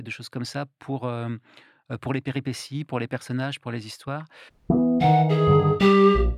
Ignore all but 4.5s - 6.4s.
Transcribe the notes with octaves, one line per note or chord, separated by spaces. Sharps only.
E3 B3
D#3 E3 F#5
G#4
G2 D3 D#3
G3 G4
A#1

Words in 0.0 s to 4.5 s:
de, choses comme ça pour. Euh, pour les péripéties, pour les personnages, pour les histoires.